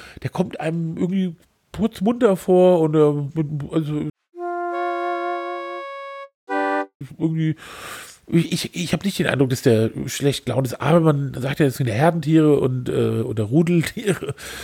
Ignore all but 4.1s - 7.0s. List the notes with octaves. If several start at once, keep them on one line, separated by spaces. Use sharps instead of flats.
F4
C#5
D4 G4 B4